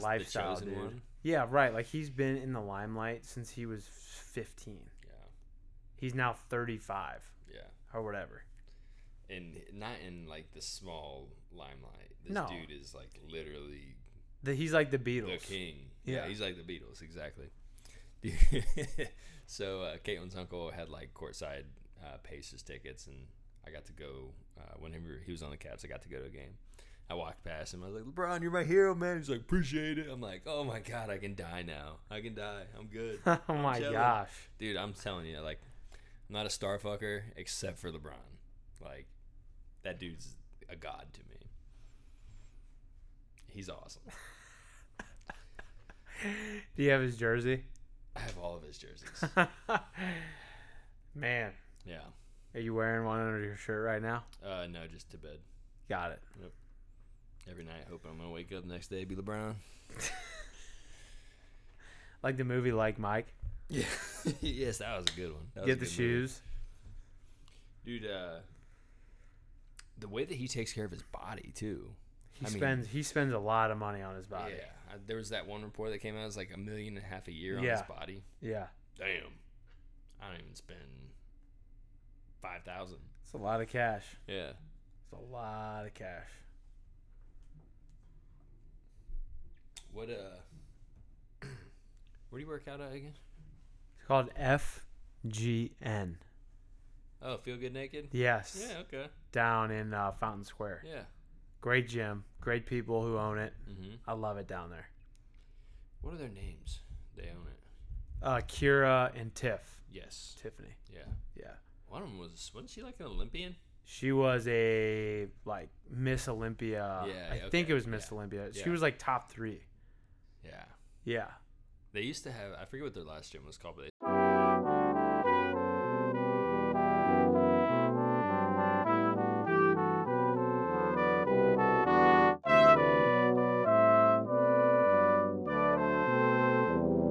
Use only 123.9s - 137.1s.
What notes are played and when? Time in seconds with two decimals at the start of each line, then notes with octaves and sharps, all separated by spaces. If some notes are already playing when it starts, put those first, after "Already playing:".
124.03 F#2 F#3 B3 E4 G4
124.63 D2 D3 G3 C4 D4 F#4
124.93 E4 G4
125.24 F#2 F#3 B3 G4 B4
125.54 A4 C5
125.84 B2 G3 C4
126.14 G4 B4
126.44 E2 B2 G3
126.74 E4 G4
127.04 F#2 E3 B3
127.35 E4
127.64 B2 A3 C4
127.95 D4
128.25 G2 F#3 C4
128.55 D4
128.85 A2 G3 B3 E4
129.15 D4 F#4
129.45 G2 E3 A3 E4 G4
129.75 F#4 A4
130.05 B2 F#3 C4 G4 B4
130.36 A4 C5
130.65 E2 D3 F#3 B3
130.95 B4 D5
131.25 C2 B2 G3 B3 G4 B4
131.55 F#4 A4
131.86 E2 D3 G3 B3 D4 F#4
132.46 D2 C3 E3 A3 C5 E5
132.75 B4 D5
133.06 B2 F#3 B3
133.36 B4 D5
133.66 A2 G3 C4 C5 E5
134.26 B2 A3 C4 B4 D5
134.86 G2 F#3 B3
135.46 D2 D3 F#3 A3 B4 D5
135.77 A4 C5
136.08 B2 A3 C4
136.67 E2 C3 G3